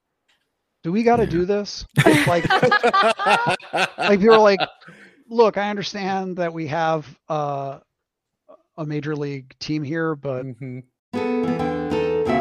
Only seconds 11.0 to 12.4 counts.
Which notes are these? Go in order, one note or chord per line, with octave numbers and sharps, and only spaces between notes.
B3 G#4 A4
E3 B3
E2 D3 G5
E2 D#4 A4
D#2 A#2 C#3 C4 F#4 E5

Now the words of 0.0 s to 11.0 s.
"Do we got to do this?" like, like they were like, "Look, I understand that we have." uh a major league team here, but mm-hmm.